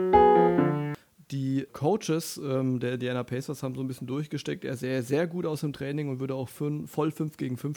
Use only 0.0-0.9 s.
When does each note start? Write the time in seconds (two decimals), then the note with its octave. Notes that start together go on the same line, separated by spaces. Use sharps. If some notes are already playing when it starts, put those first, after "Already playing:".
Already playing: F#3
0.13 B3 G#4
0.35 F3
0.58 D3